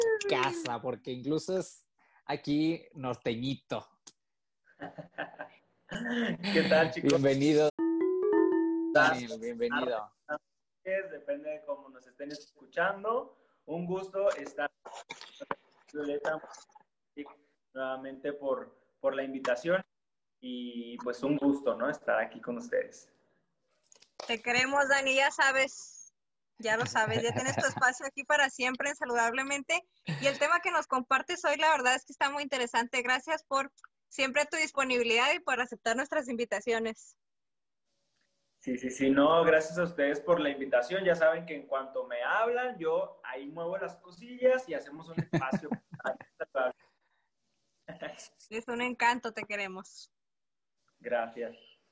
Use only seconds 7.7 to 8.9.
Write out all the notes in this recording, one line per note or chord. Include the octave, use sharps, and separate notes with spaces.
E4
F#4
G#4
E4
F#4
E4